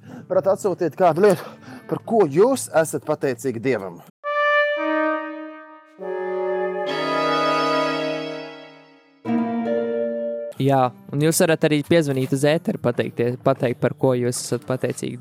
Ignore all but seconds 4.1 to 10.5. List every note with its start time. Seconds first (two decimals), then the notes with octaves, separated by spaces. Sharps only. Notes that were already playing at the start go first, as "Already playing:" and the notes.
4.25 D5
4.78 D#4
5.99 F#3 G#4 D5
6.85 D#3 C#4 A#4 B4 D#5 E5
9.25 A#3 B3 D#4 E4 A#4
9.38 A#3
9.65 A#4 D5